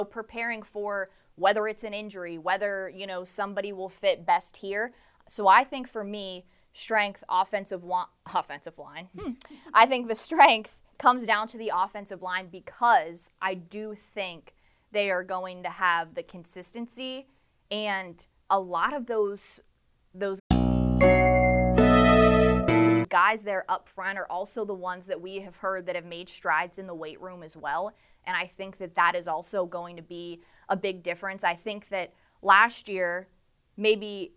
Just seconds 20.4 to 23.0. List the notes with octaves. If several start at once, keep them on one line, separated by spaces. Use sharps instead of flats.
B1
F#3 D4 C#5 C7
B3 A4 D#5 E5
A#2 E4 A4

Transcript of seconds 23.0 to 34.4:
guys there up front are also the ones that we have heard that have made strides in the weight room as well. And i think that that is also going to be a big difference. I think that last year maybe